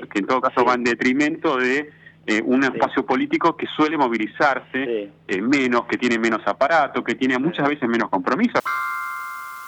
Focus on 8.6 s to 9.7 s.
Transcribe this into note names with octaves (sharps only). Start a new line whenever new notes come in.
C6 D6 E6 F6 G6 C7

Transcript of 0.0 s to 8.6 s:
Que en todo caso va en detrimento de eh, un espacio político que suele movilizarse Sí. eh, menos, que tiene menos aparato, que tiene muchas veces menos compromiso.